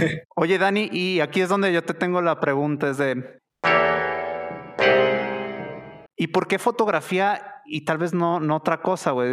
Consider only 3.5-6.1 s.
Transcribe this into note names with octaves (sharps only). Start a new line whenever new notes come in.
E2 E3 A#3 G4 A4 C#5
C2 G#2 C4 G4 G#4 F#5